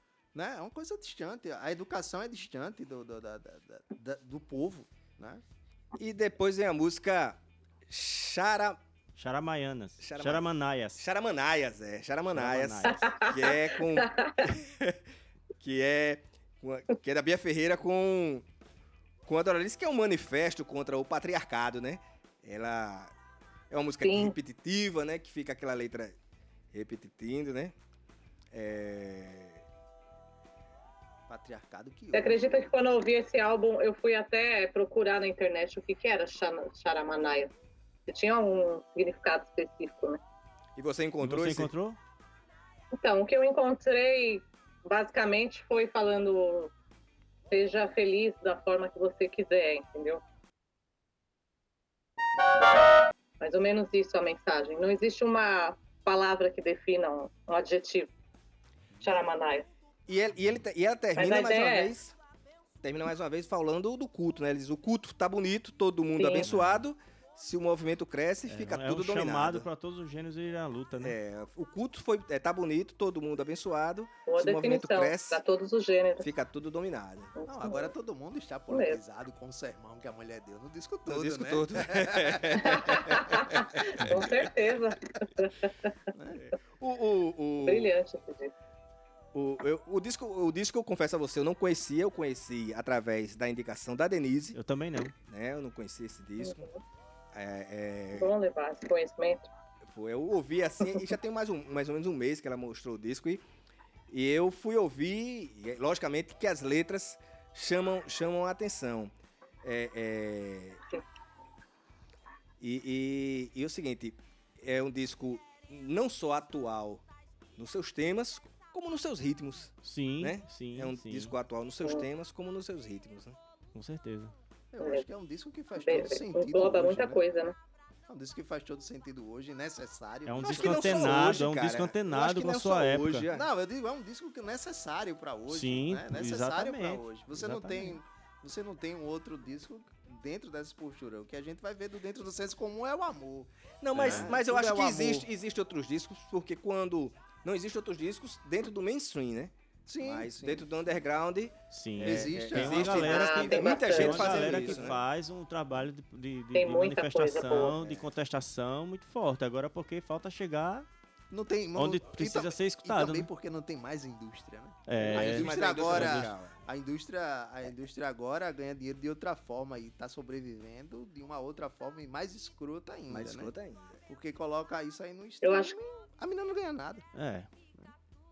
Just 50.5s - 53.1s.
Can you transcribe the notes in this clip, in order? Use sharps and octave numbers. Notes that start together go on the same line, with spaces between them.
A#5
C#5 F#5 G5
A#4 C#5 D5 F5 G5
D#5 E5 F#5 A#5